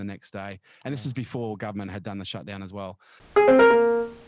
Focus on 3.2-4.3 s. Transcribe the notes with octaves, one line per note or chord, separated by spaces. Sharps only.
G#4
C4
A#4
A#3